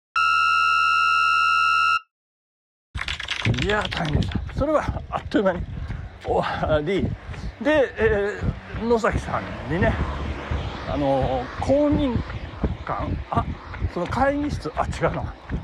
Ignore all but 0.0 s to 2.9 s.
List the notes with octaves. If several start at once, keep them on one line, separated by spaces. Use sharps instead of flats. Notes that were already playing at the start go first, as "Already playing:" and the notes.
E6 F6